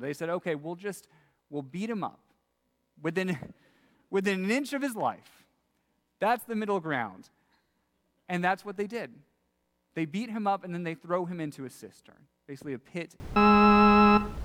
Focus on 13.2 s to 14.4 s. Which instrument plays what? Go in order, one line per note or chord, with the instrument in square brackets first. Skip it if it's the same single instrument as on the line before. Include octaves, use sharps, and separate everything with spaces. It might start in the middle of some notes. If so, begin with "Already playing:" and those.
[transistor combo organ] G#3 E6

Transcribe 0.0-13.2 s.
They said, Okay, we'll just, we'll beat him up within, within an inch of his life. That's the middle ground. And that's what they did. They beat him up and then they throw him into a cistern, basically a pit